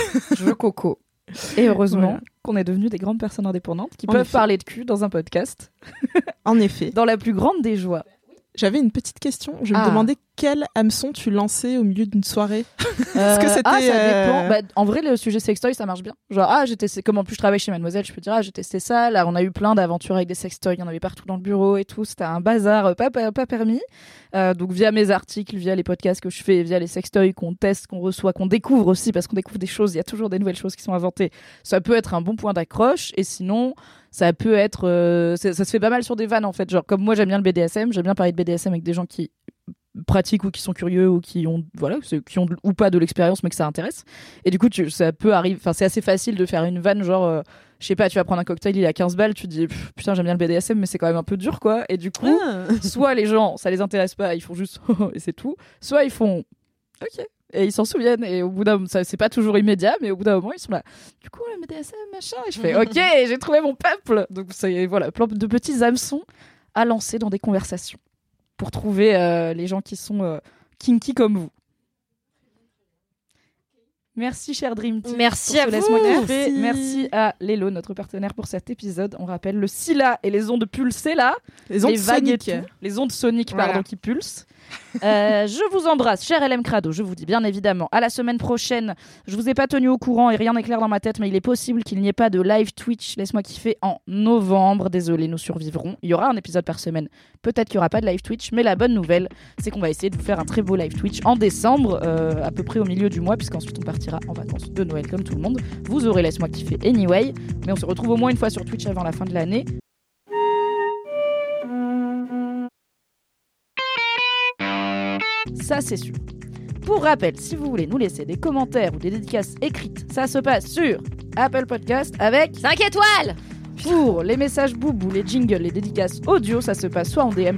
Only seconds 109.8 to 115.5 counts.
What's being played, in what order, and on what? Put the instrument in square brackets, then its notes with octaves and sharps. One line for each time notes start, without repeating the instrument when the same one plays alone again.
[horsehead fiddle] G#4 A#5
D5
B3
B3
[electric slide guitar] C5
A#4
B4
G2
A4